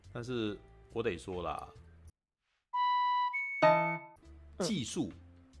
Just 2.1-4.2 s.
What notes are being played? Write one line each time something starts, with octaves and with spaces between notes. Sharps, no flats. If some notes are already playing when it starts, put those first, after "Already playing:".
B5
C#7
E3 D#5 A5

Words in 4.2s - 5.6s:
技术，